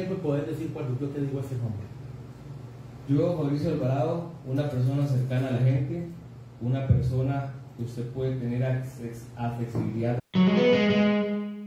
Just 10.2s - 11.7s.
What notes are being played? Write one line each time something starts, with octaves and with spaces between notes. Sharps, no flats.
F#3
G#3
B3
G#3
G#3